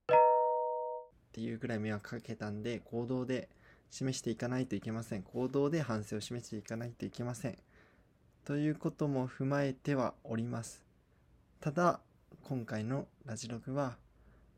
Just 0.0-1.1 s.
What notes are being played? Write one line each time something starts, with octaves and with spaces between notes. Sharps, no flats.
B4 D#5 A#5